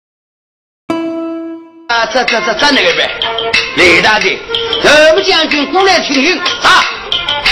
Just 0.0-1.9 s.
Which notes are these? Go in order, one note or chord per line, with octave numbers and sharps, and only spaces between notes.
E4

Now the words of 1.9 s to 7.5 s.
这、这、这、这那个呗？雷大的，何部将军过来听令啊！